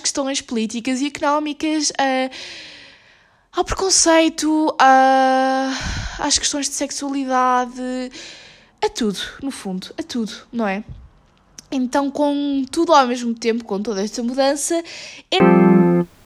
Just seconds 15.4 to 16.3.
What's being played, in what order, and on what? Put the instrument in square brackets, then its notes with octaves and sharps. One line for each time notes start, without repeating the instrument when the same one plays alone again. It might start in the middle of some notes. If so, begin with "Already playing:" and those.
Already playing: [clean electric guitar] F3 C4 F4 A4 [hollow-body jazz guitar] G3 G4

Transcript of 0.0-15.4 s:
questões políticas e económicas, a, ao preconceito, a, às questões de sexualidade, a tudo, no fundo, a tudo, não é? Então, com tudo ao mesmo tempo, com toda esta mudança, é